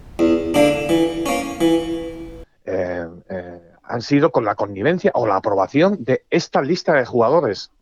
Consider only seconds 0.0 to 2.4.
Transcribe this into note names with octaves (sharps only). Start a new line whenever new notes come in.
E2
D3 A#3 D4
E3
A#3 C#4
E3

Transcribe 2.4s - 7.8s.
eh, eh, han sido con la connivencia o la aprobación de esta lista de jugadores,